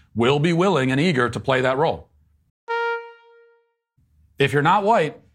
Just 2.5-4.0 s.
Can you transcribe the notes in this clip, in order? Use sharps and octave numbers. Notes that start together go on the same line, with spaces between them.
A#4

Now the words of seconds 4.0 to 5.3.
If you're not white,